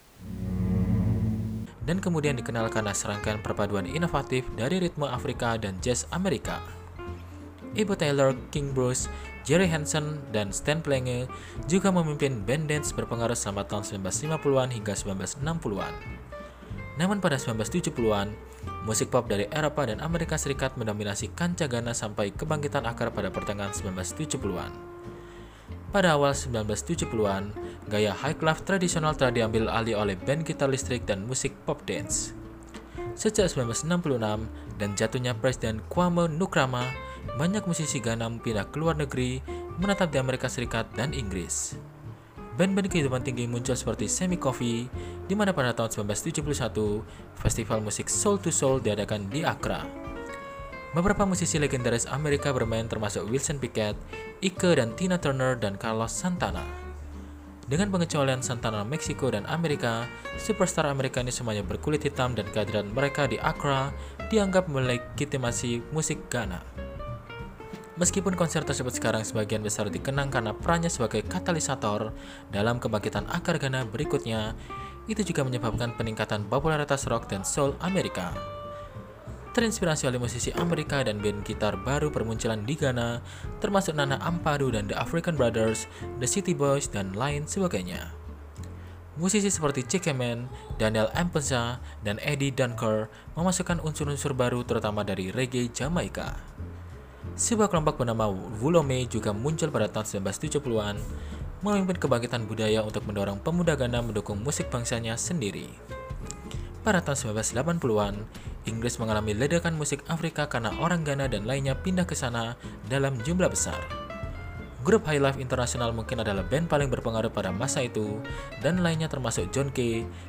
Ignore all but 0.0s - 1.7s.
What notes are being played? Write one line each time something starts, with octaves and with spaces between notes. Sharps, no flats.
A#1 F#2 A2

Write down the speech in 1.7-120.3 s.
dan kemudian dikenal karena serangkaian perpaduan inovatif dari ritme Afrika dan jazz Amerika. Ibu Taylor, King Bruce, Jerry Hansen, dan Stan Plenge juga memimpin band dance berpengaruh selama tahun 1950-an hingga 1960-an. Namun pada 1970-an, musik pop dari Eropa dan Amerika Serikat mendominasi kancah Ghana sampai kebangkitan akar pada pertengahan 1970-an. Pada awal 1970-an, gaya high class tradisional telah diambil alih oleh band gitar listrik dan musik pop dance. Sejak 1966 dan jatuhnya Presiden Kwame Nkrumah, banyak musisi Ghana pindah ke luar negeri, menetap di Amerika Serikat dan Inggris. Band-band kehidupan tinggi muncul seperti Semi Coffee, di mana pada tahun 1971, festival musik Soul to Soul diadakan di Accra. Beberapa musisi legendaris Amerika bermain termasuk Wilson Pickett, Ike dan Tina Turner dan Carlos Santana. Dengan pengecualian Santana Meksiko dan Amerika, superstar Amerika ini semuanya berkulit hitam dan kehadiran mereka di Accra dianggap melegitimasi musik Ghana. Meskipun konser tersebut sekarang sebagian besar dikenang karena perannya sebagai katalisator dalam kebangkitan akar Ghana berikutnya, itu juga menyebabkan peningkatan popularitas rock dan soul Amerika terinspirasi oleh musisi Amerika dan band gitar baru permunculan di Ghana, termasuk Nana Ampadu dan The African Brothers, The City Boys, dan lain sebagainya. Musisi seperti Chikemen, Daniel Ampenza, dan Eddie Dunker memasukkan unsur-unsur baru terutama dari reggae Jamaika. Sebuah kelompok bernama Wulome juga muncul pada tahun 1970-an, memimpin kebangkitan budaya untuk mendorong pemuda Ghana mendukung musik bangsanya sendiri. Pada tahun 1980-an, Inggris mengalami ledakan musik Afrika karena orang Ghana dan lainnya pindah ke sana dalam jumlah besar. Grup High Life International mungkin adalah band paling berpengaruh pada masa itu, dan lainnya termasuk John Kay,